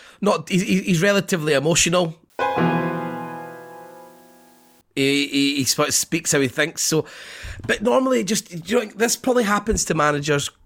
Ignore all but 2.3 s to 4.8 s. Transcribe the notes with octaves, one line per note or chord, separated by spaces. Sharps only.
B4 C5 G#5
B2 E3 F3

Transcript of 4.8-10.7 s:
He, he, he sort of speaks how he thinks. So, but normally, just you know, this probably happens to managers